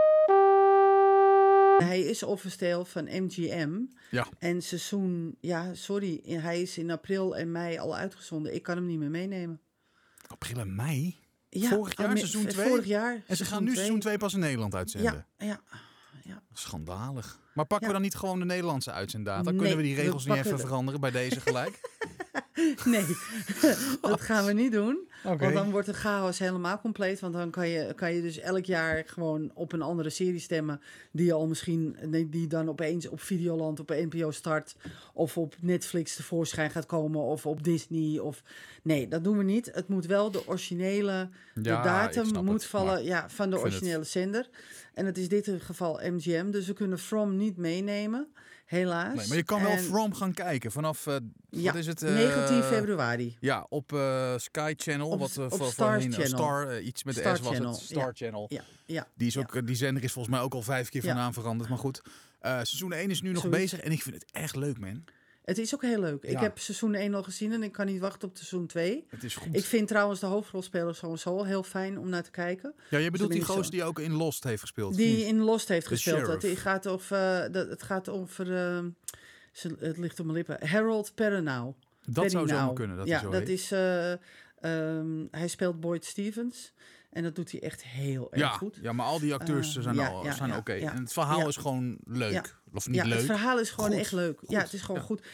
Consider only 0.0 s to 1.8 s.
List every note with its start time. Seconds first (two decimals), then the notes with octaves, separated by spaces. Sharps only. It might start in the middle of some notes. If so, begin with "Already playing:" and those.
Already playing: D#5
0.29 G4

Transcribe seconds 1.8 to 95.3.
En hij is officieel van MGM. Ja. En seizoen, ja, sorry, hij is in april en mei al uitgezonden. Ik kan hem niet meer meenemen. April en mei. Ja, Vorig jaar, oh, seizoen v- twee? Vorig jaar. En ze gaan nu seizoen 2 pas in Nederland uitzenden. Ja, ja, ja. Schandalig. Maar pakken we dan niet gewoon de Nederlandse uitzenddata? Nee, Kunnen we die we regels niet even de- veranderen bij deze gelijk? Nee, dat gaan we niet doen. Oké. Want dan wordt de chaos helemaal compleet. Want dan kan je, kan je dus elk jaar gewoon op een andere serie stemmen. Die je al misschien, nee, die dan opeens op Videoland, op NPO start. Of op Netflix tevoorschijn gaat komen. Of op Disney. Of... Nee, dat doen we niet. Het moet wel de originele, de Ja, datum moet het, vallen ja, van de originele zender. En het is dit geval MGM. Dus we kunnen From niet meenemen, helaas. Nee, maar je kan wel From gaan kijken vanaf, eh, Ja, wat is het? eh, 19 februari. Ja, op eh, Sky Channel. Op- wat, eh, op Star eh, Channel. Star, eh, iets met Star de S was Channel, het. Star ja. Channel. Ja, ja. Die, is ook, eh, die zender is volgens mij ook al vijf keer van naam veranderd. Maar goed, eh, seizoen 1 is nu nog bezig en ik vind het echt leuk, man. Het is ook heel leuk. Ik heb seizoen 1 al gezien en ik kan niet wachten op seizoen 2. Het is goed. Ik vind trouwens de hoofdrolspeler sowieso heel fijn om naar te kijken. ja, je bedoelt die Zo. gozer die ook in Lost heeft gespeeld. Die in Lost heeft gespeeld. sheriff. Het gaat over, dat, het gaat over eh, ze- het ligt op mijn lippen, Harold Perrineau. dat zou zomaar kunnen. Dat ja, zo dat is, eh, ehm, hij speelt Boyd Stevens en dat doet hij echt heel erg ja, goed. ja, maar al die acteurs Eh, zijn, ja, al, ja, zijn oké. En het verhaal is gewoon leuk. Of niet ja, leuk. het verhaal is gewoon Goed, echt leuk. goed, Ja, het is gewoon goed.